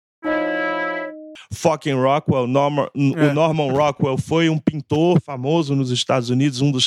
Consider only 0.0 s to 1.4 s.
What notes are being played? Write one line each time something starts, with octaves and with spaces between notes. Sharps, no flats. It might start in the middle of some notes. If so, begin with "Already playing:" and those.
F3 D#4 E4 C#5 D#5